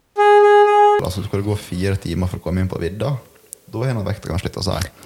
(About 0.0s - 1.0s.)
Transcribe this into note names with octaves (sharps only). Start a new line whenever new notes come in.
G#4
G#4
G#4